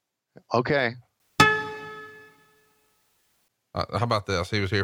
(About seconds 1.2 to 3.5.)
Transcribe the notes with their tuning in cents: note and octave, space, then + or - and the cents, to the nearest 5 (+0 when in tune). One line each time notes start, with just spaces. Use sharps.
A4 -40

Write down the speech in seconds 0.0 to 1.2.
Okay.